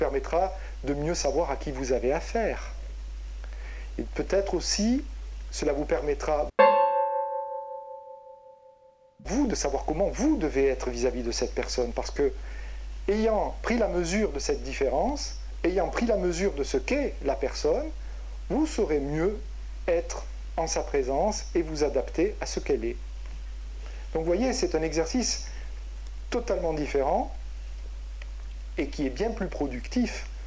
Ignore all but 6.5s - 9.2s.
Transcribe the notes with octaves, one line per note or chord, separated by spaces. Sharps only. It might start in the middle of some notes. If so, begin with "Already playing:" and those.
C5 C#5 A5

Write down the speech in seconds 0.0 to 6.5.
permettra de mieux savoir à qui vous avez affaire. Et peut-être aussi cela vous permettra,